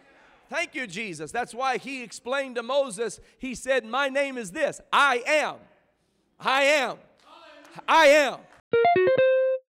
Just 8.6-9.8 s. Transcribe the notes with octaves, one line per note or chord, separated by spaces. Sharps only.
A#4
F5
F#4
C5
C5